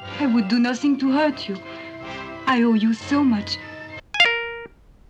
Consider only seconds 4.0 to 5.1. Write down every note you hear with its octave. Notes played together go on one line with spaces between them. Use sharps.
G#5
F5
A#4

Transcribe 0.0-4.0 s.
I would do nothing to hurt you. I owe you so much.